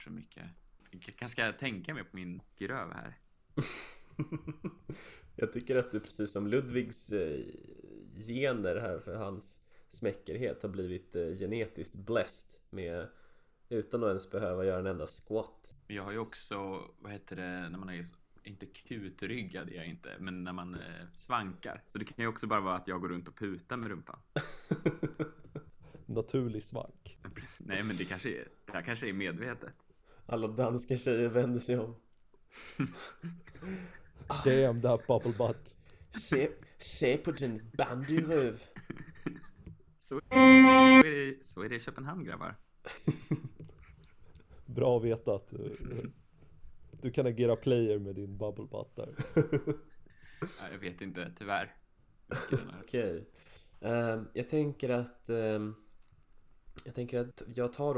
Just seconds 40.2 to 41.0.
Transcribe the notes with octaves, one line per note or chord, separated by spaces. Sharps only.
C4
C4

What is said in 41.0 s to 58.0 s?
är det, så är det i Köpenhamn grabbar. Bra att veta att du, kan agera player med din bubble butt där. Ja, jag vet inte, tyvärr. Vilken den är. Okej. Ehm, jag tänker att ehm, Jag tänker att jag tar